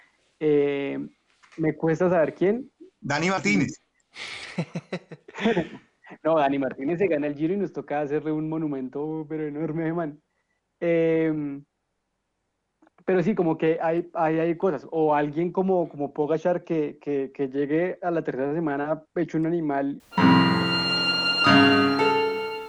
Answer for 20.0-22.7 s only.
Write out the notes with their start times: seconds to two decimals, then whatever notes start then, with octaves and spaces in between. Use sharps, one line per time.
20.17 F2 A2 C3 F6
21.44 G#1 C#3 D#6
21.99 A4